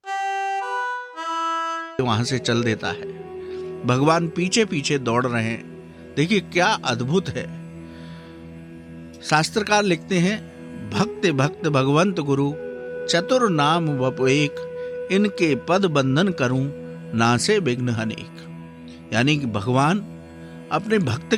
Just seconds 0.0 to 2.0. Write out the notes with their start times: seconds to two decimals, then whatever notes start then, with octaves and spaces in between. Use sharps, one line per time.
0.06 G4
0.62 B4
1.16 E4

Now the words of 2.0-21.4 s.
वहाँ से चल देता है। भगवान पीछे पीछे दौड़ रहे हैं। देखिए, क्या अद्भुत है। शास्त्रकार लिखते हैं भक्त भक्त भगवंत गुरु, चतुर नाम वप एक, इनके पद बंधन करूँ ना से विघ्न अनेक। यानी कि भगवान अपने भक्त